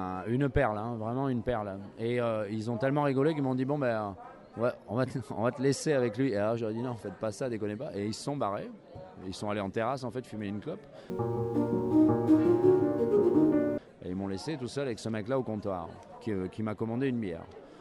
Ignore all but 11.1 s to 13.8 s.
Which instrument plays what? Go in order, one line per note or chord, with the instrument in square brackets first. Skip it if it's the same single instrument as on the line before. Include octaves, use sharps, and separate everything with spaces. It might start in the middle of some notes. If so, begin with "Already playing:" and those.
Already playing: [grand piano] F#3 A#3
A#2
A#2
[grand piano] A#3 [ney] D4
[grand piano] F#3
[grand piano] A#2 [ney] D#4
[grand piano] A#2
[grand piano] A#3 [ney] D#4
[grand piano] F#3 [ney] F4
[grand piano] D3 [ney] F#4
[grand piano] D4
[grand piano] A#3 [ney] A#4
[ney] G#4
[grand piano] F#3
[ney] F4
[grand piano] D3 [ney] D#4
[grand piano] D4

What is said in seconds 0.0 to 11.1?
une perle, hein, vraiment une perle. Et ils ont tellement rigolé qu'ils m'ont dit bon ben ouais, on, va te, laisser avec lui. Et alors j'aurais dit non, faites pas ça, déconnez pas. Et ils sont barrés. Ils sont allés en terrasse en fait fumer une clope.